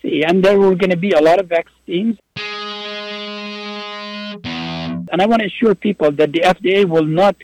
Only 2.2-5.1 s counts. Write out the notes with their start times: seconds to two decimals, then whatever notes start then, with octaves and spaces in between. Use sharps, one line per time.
2.37 G#3
4.45 E2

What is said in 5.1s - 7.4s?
And I want to assure people that the FDA will not